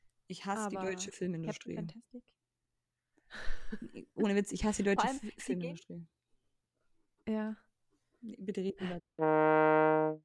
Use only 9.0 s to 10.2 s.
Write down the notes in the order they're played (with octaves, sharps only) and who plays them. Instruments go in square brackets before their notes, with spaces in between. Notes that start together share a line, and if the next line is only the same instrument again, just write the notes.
[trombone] D#3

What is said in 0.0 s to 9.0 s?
Ich hasse die deutsche Captain Filmindustrie. Fantastic. Ohne Witz, ich hasse die deutsche allem, Filmindustrie. Ja. Bitte reden weiter.